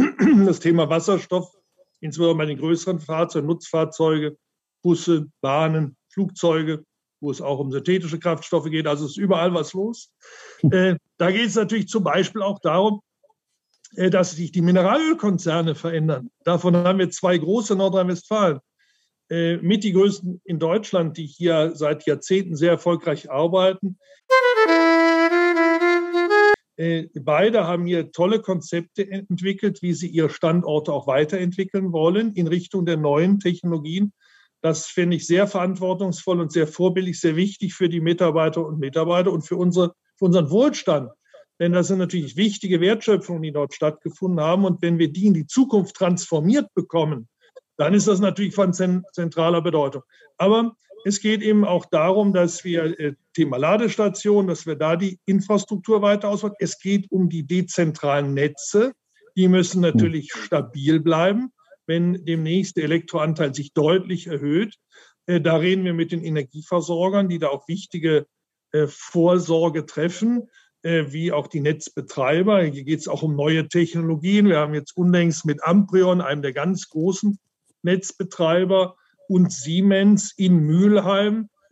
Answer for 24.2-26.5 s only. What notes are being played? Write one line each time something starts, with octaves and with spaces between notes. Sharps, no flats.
C5
B4
A4
E4
F4
E4
F4
F4
G#4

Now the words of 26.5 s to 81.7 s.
Äh, beide haben hier tolle Konzepte entwickelt, wie sie ihre Standorte auch weiterentwickeln wollen in Richtung der neuen Technologien. Das finde ich sehr verantwortungsvoll und sehr vorbildlich, sehr wichtig für die Mitarbeiter und Mitarbeiter und für, unsere, für unseren Wohlstand. Denn das sind natürlich wichtige Wertschöpfungen, die dort stattgefunden haben. Und wenn wir die in die Zukunft transformiert bekommen, dann ist das natürlich von zentraler Bedeutung. Aber es geht eben auch darum, dass wir äh, Thema Ladestation, dass wir da die Infrastruktur weiter ausbauen. Es geht um die dezentralen Netze. Die müssen natürlich stabil bleiben. wenn demnächst der Elektroanteil sich deutlich erhöht. Äh, da reden wir mit den Energieversorgern, die da auch wichtige äh, Vorsorge treffen, äh, wie auch die Netzbetreiber. Hier geht es auch um neue Technologien. Wir haben jetzt unlängst mit Amprion, einem der ganz großen Netzbetreiber, und Siemens in Mülheim